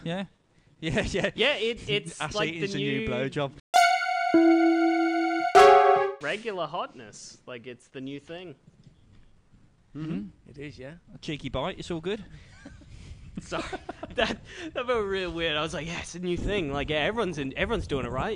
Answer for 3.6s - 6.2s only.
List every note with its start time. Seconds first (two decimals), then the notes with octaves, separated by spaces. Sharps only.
3.74 F5 F#5 C#7
4.34 E4
5.55 G4 G#4 C#5 F5 F#5 E6